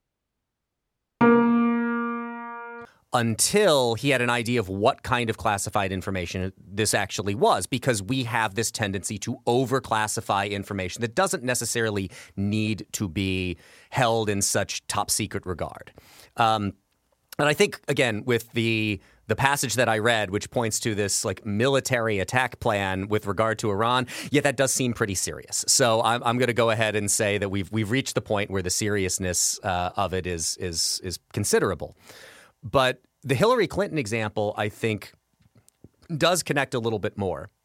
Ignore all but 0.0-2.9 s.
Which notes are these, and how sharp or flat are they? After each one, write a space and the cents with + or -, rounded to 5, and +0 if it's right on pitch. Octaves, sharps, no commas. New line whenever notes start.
A#3 +15